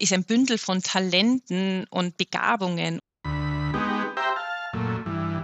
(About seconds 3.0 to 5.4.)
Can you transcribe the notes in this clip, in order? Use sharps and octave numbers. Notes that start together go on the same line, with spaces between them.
D2 B5
G#3 B3 D#4 G4
G4 C5 E5 G5 A#5
F5 A5
F#2 A#2 A3
G2 E3